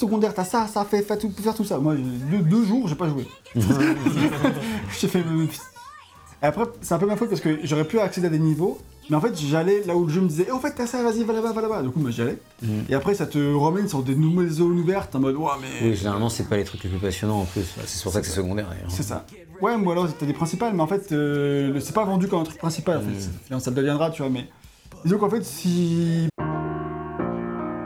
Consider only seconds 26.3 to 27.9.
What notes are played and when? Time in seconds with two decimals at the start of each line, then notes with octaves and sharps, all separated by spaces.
26.38 D#2 D#3 F4
26.53 F4
26.65 F#4
27.19 A#1 A#2 F3
27.59 D#4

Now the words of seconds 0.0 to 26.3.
secondaire, t'as ça, ça, fait, fais tout, faire tout ça. Moi, deux, deux jours, j'ai pas joué. j'ai fait. Et après, c'est un peu ma faute parce que j'aurais pu accéder à des niveaux, mais en fait, j'allais là où le jeu me disait, Eh, en fait, t'as ça, vas-y, va là-bas, va là-bas. Du coup, moi, j'y allais. Mhm. Et après, ça te ramène sur des nouvelles zones ouvertes en mode, ouais, mais. Oui, généralement c'est pas les trucs les plus passionnants en plus. C'est pour ça que c'est secondaire. C'est ça. Ouais, ou alors t'as des principales, mais en fait, euh, c'est pas vendu comme un truc principal. En fait. Finalement, ça le deviendra, tu vois, mais. Disons qu'en fait, si.